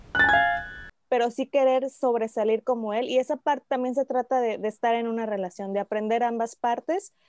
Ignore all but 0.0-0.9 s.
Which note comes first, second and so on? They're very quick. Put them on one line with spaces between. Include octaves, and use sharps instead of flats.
F#6 A6 G#5 G#6 F5